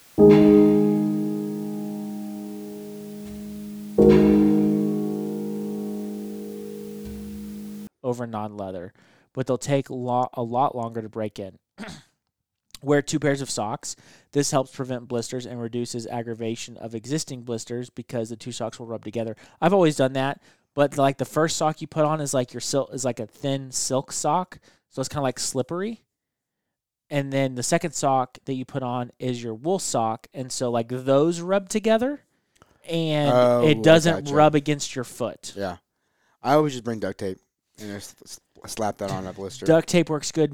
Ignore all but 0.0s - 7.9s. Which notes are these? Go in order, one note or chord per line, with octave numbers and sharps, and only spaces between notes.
D#3 G#3 D#4 G#4
D#3 G#3 F#4 A#4